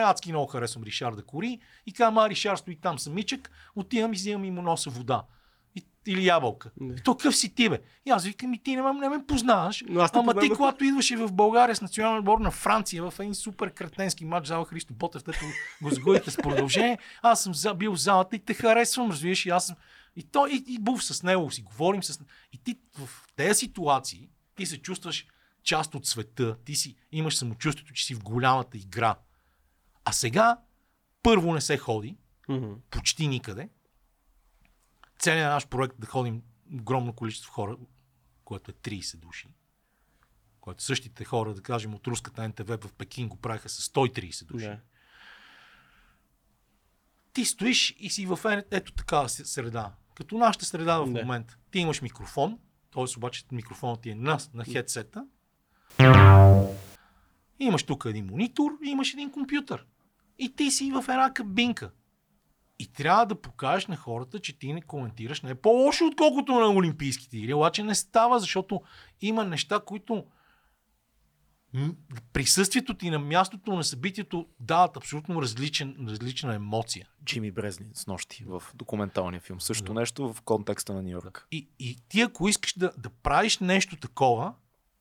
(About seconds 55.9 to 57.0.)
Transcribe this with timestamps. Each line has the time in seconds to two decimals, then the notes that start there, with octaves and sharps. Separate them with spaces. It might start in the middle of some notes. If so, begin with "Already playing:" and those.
55.99 C3
56.13 G2